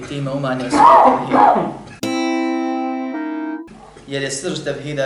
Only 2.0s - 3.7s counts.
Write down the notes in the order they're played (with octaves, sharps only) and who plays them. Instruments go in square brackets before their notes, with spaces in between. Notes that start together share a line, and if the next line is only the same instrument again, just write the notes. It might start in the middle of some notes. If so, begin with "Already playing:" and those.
[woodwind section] C4 [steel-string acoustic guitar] E4
[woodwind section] A#3 C#4 D#4